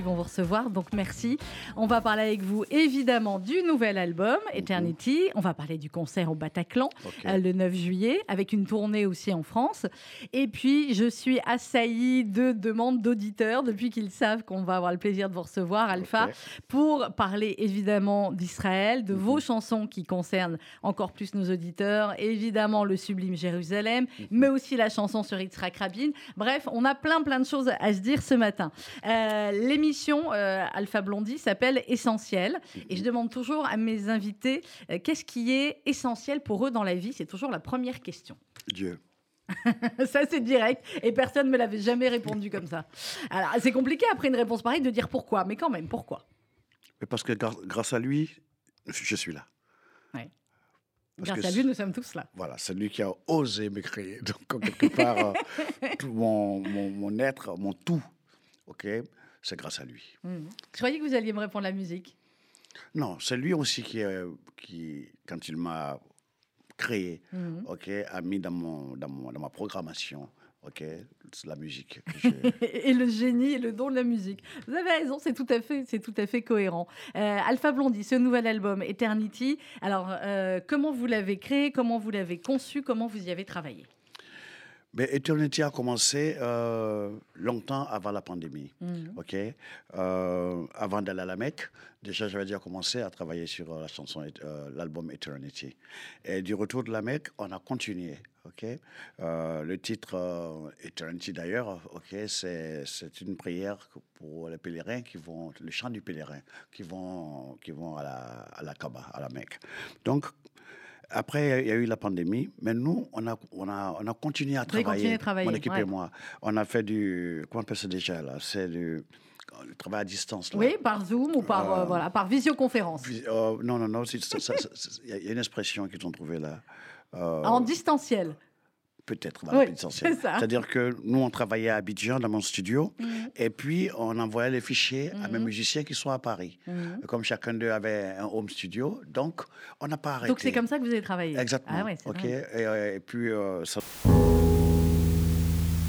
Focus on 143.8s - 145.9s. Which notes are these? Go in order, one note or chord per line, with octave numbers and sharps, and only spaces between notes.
G#1 E2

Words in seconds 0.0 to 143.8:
vont vous recevoir. Donc merci. On va parler avec vous évidemment du nouvel album Eternity. On va parler du concert au Bataclan le 9 juillet, avec une tournée aussi en France. Et puis, je suis assaillie de demandes d'auditeurs depuis qu'ils savent qu'on va avoir le plaisir de vous recevoir, Alpha, pour parler évidemment d'Israël, de Mhm. vos chansons qui concernent encore plus nos auditeurs, évidemment le sublime Jérusalem, Mhm. mais aussi la chanson sur Yitzhak Rabin. Bref, on a plein plein de choses à se dire ce matin. Euh, L'émission euh, Alpha Blondie s'appelle Essentiel, et je demande toujours à mes invités euh, qu'est-ce qui est essentiel pour eux dans la vie? C'est toujours la première question. Dieu. Ça, c'est direct. Et personne ne me l'avait jamais répondu comme ça. Alors, c'est compliqué après une réponse pareille de dire pourquoi. Mais quand même, pourquoi? Mais parce que grâce à lui, je suis là. Ouais. Parce Grâce à lui, nous sommes tous là. Voilà, c'est lui qui a osé me créer. Donc, quelque part, euh, tout mon, mon, mon être, mon tout, ok, c'est grâce à lui. Mhm. Je croyais que vous alliez me répondre la musique. Non, c'est lui aussi qui, euh, qui quand il m'a créé, Mhm. ok, a mis dans, mon, dans, mon, dans ma programmation, ok, la musique. et le génie et le don de la musique. Vous avez raison, c'est tout à fait, c'est tout à fait cohérent. Euh, Alpha Blondie, ce nouvel album Eternity. Alors, euh, comment vous l'avez créé Comment vous l'avez conçu Comment vous y avez travaillé? Mais Eternity a commencé euh, longtemps avant la pandémie. ok? Euh, Avant d'aller à la Mecque, déjà j'avais déjà commencé à travailler sur euh, la chanson, euh, l'album Eternity. Et du retour de la Mecque, on a continué. ok? Le titre Eternity d'ailleurs, ok, c'est c'est une prière pour les pèlerins qui vont, le chant du pèlerin, qui vont, qui vont à la, à la Kaaba, à la Mecque. Donc après, il y a eu la pandémie, mais nous, on a, on a, on a continué à continué travailler. à travailler, Mon équipe ouais. et moi. On a fait du. Comment on appelle ça déjà là? C'est du le travail à distance. Là. Oui, par Zoom ou par, euh, Euh, voilà, par visioconférence. Euh, non, non, non. Il y a- une expression qu'ils ont trouvée là. En distanciel. Peut-être, Oui, voilà, essentiel. c'est ça. Mhm. C'est-à-dire que nous, on travaillait à Abidjan, dans mon studio, et puis on envoyait les fichiers à mes musiciens qui sont à Paris. Mhm. Comme chacun d'eux avait un home studio, donc on n'a pas arrêté. Donc, c'est comme ça que vous avez travaillé Exactement. Ah ouais, ok. Et, euh, et puis, euh, ça